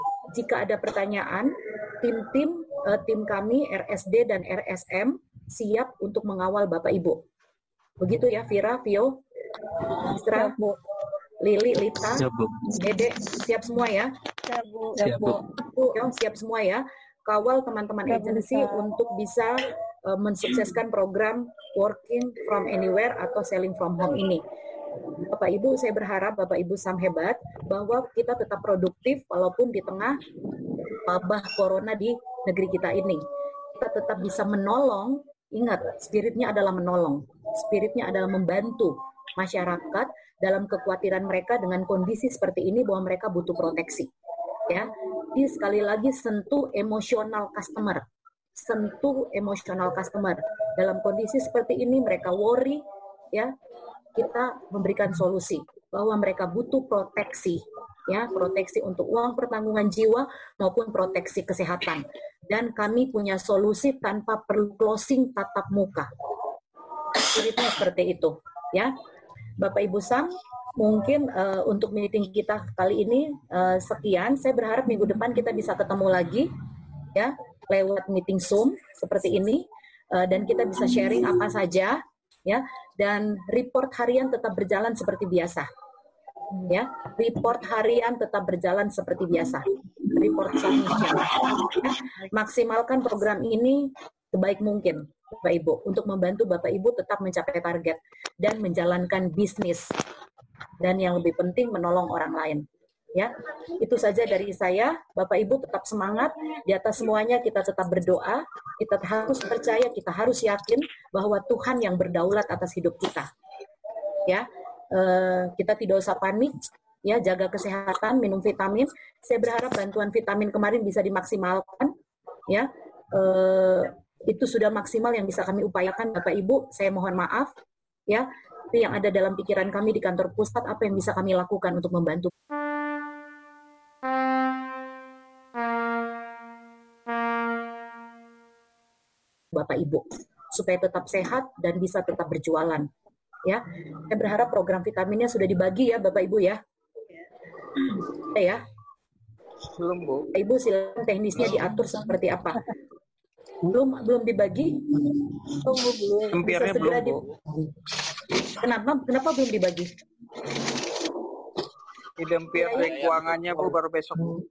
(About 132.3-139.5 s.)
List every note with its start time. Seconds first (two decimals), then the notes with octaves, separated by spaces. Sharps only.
132.51 D4
134.04 C4
135.56 A#3
137.08 A#3